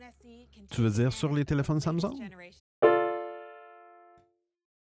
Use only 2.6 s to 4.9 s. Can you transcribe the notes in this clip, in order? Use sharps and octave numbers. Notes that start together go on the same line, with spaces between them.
F4 A4 D5